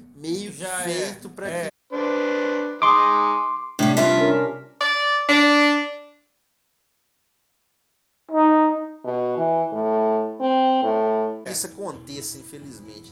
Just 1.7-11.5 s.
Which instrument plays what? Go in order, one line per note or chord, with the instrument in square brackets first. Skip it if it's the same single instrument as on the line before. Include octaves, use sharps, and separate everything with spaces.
[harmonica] D4 B4 C5
[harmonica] G#3 D#4 [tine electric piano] C6 D6
[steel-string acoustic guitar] A2 G3 [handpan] C3 D4
[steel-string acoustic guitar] G2 F4 E5
[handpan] C#4 D4 A#4
[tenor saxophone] D5
D4
[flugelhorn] D#4
[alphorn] B2
E3
A2
C4
A2